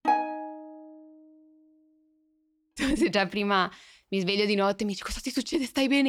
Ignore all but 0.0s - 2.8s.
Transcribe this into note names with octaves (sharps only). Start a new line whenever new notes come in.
D#4 G#5